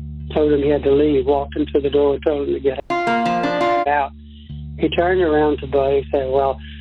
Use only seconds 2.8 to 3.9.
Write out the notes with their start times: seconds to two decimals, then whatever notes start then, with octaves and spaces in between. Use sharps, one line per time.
2.90 F4
3.07 A#3
3.25 F3
3.43 D4
3.61 F4